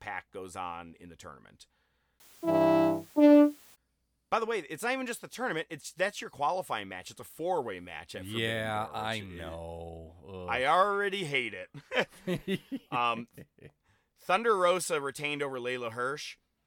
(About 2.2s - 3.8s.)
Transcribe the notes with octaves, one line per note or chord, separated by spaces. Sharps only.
G2 E3 E4
D4